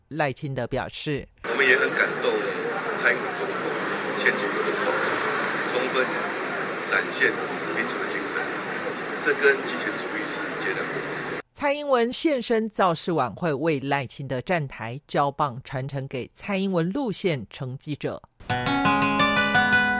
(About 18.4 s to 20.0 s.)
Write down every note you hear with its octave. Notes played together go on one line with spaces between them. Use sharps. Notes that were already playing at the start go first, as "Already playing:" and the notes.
B2
C#4
G#3
G#3
D5
B4
B3
B4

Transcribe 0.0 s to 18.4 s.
赖清德表示：“我们也很感动，蔡英文总统牵起我的手，充分展现民主的精神，这跟极权主义是截然不同。”蔡英文现身造势晚会，为赖清德站台，交棒传承给蔡英文路线承继者。